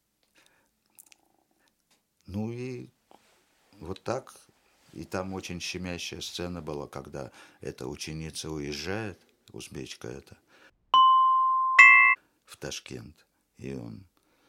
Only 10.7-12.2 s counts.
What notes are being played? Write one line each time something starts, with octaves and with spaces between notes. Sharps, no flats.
C6
C#6 B6 C7 E7